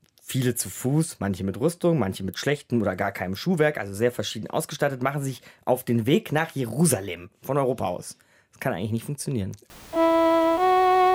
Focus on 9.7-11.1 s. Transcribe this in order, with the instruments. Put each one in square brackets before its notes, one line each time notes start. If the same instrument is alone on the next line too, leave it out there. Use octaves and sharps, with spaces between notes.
[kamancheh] E4
F#4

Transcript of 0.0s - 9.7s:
viele zu Fuß, manche mit Rüstung, manche mit schlechtem oder gar keinem Schuhwerk, also sehr verschieden ausgestattet, machen sich auf den Weg nach Jerusalem von Europa aus. Das kann eigentlich nicht funktionieren.